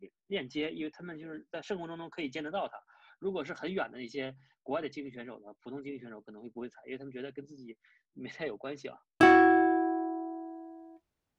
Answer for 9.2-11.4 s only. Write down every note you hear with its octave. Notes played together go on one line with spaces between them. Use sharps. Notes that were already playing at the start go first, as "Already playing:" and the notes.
E4 F#4